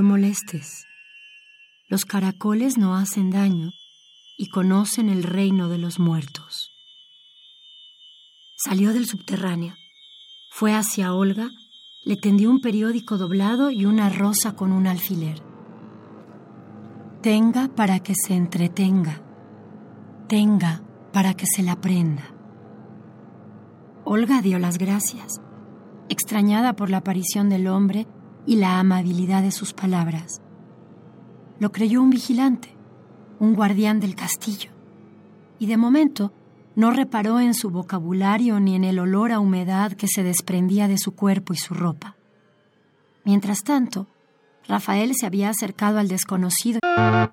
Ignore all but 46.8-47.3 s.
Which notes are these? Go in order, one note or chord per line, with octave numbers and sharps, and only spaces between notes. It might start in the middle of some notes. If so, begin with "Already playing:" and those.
F4
A2
F4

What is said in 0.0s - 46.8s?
molestes. Los caracoles no hacen daño y conocen el reino de los muertos. Salió del subterráneo, fue hacia Olga, le tendió un periódico doblado y una rosa con un alfiler. Tenga para que se entretenga, tenga para que se la prenda. Olga dio las gracias, extrañada por la aparición del hombre y la amabilidad de sus palabras. Lo creyó un vigilante, un guardián del castillo, y de momento no reparó en su vocabulario ni en el olor a humedad que se desprendía de su cuerpo y su ropa. Mientras tanto, Rafael se había acercado al desconocido